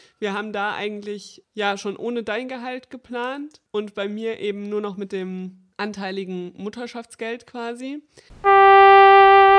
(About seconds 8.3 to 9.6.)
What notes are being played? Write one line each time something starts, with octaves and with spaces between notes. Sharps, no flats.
G4